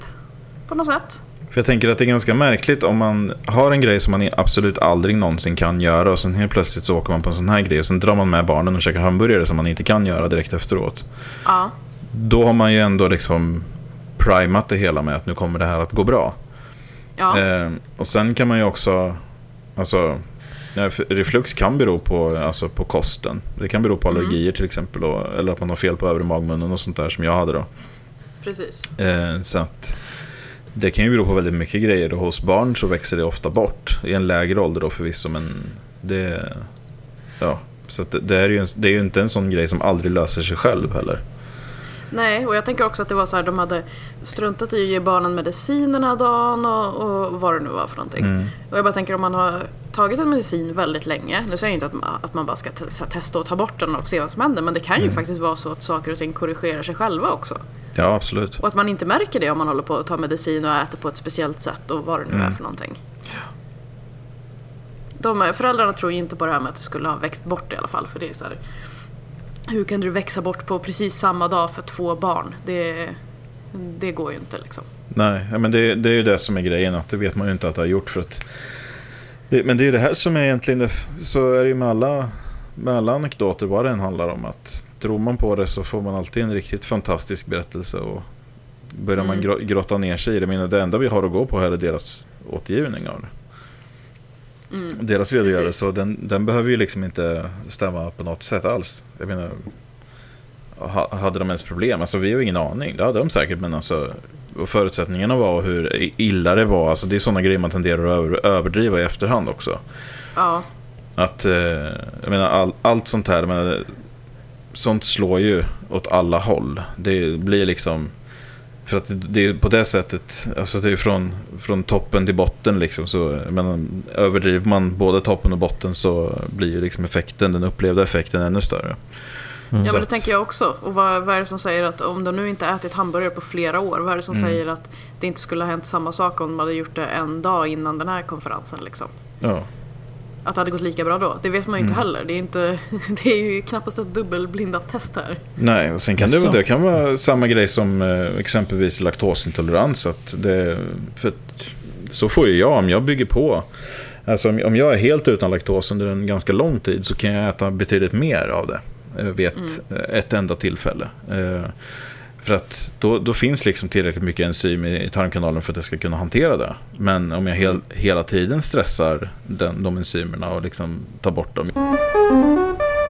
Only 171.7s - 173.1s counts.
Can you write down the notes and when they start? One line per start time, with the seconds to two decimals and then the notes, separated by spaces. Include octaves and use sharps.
171.76 C#4
171.93 D5
172.15 G#4
172.30 C4
172.43 D4
172.56 F#4
172.80 D5